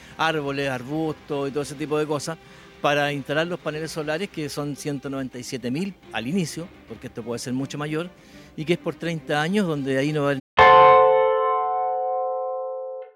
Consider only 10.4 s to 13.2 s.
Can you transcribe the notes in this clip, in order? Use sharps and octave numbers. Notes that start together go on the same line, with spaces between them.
A4 C5 F#5 A5 C6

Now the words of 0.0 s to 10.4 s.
árboles, arbustos y todo ese tipo de cosas, para instalar los paneles solares, que son 197 mil al inicio, porque esto puede ser mucho mayor, y que es por 30 años, donde ahí no va a haber